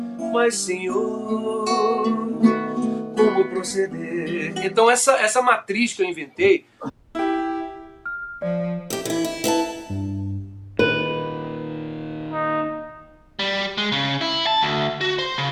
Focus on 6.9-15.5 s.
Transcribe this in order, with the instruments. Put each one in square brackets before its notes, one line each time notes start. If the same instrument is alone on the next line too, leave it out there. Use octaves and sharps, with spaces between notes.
[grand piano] E4 G4
[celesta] F6
[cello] F3 [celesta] D5
[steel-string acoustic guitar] E2 G4
E3 E4
E4
E4 B4 F5 A5
[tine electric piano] G2
[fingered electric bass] A#2 D#3 [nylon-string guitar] B4
[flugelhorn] D#4
[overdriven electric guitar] G3
G#3
C#3
E4
A5
D2
F#4
C5
C#3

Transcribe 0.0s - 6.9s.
mas Senhor, como proceder. Então essa, essa matriz que eu inventei,